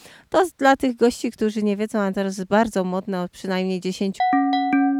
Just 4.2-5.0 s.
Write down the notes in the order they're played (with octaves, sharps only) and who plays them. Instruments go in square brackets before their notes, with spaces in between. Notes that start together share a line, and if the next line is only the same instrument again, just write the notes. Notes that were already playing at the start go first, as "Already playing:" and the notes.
Already playing: [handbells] F#5
C#4
F#5
C#4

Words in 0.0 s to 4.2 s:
To dla tych gości, którzy nie wiedzą, a teraz jest bardzo modne od przynajmniej 10